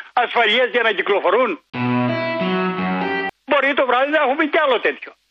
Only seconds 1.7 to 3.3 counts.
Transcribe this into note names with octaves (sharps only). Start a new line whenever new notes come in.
B2
E4
F#3
F#2
G4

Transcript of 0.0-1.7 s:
ασφαλείας για να κυκλοφορούν.